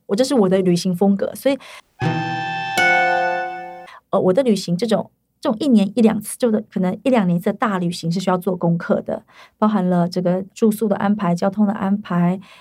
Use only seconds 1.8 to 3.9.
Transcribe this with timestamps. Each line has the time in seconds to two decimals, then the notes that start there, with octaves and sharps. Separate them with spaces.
2.02 B2 D#3 E3 G5 A5
2.77 F3 F#5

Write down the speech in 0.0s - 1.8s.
我这是我的旅行风格，所以